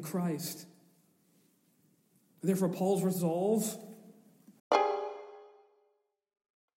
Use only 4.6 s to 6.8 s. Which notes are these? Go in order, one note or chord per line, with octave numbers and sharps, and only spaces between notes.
G4 G#4 D5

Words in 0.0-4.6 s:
Christ. Therefore, Paul's resolve